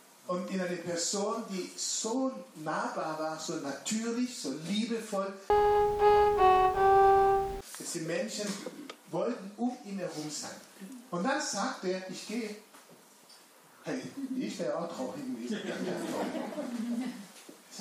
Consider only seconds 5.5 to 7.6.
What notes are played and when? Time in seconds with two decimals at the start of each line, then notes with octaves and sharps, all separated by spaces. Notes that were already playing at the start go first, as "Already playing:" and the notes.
Already playing: G#4
6.00 G#4
6.38 F#4
6.76 G4